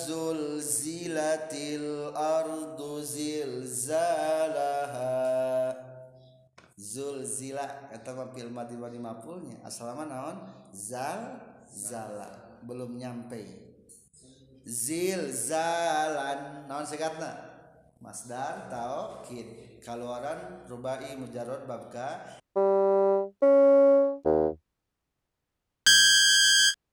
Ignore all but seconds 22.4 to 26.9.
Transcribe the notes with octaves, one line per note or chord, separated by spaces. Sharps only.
G3
C#4
D#2
G6 G#6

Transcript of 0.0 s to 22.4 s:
zulzilatil ardu zilzalaha Zulzila Kata mampil mati bani mapulnya. Asalama naon? Zal Zala Belum nyampe. Zilzalan. Naon sekatna Masdar taukid Kaluaran rubai mujarod babka